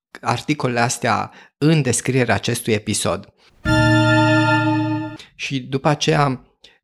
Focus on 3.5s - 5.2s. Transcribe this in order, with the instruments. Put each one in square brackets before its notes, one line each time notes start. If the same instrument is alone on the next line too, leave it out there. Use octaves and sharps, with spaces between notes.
[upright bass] A#2 D3 [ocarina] D#4 [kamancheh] D#5 A5 [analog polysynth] F6 A6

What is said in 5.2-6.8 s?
Și după aceea,